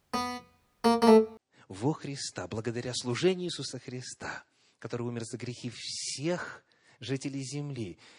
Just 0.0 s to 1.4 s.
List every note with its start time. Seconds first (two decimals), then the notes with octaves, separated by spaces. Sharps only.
0.14 B3
0.84 A#3
1.02 A#3
1.07 A3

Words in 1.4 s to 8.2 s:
во Христа, благодаря служению Иисуса Христа, который умер за грехи всех жителей земли,